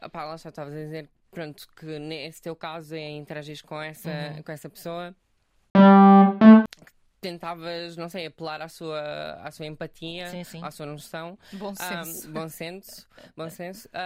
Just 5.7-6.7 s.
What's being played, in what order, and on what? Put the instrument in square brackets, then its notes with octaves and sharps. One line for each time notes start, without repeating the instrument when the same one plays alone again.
[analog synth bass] G3
A3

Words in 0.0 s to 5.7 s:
Opá, lá já estavas a dizer, pronto, que nesse teu caso é interagir com essa, uhum. com essa pessoa